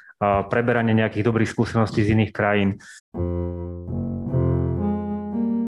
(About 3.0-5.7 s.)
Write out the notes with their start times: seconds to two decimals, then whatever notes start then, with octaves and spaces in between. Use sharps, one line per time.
3.15 F2
3.88 F#1
4.28 F2 C3
4.80 G#3
5.31 G3 A#3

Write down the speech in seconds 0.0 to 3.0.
preberania nejakých dobrých skúseností z iných krajín.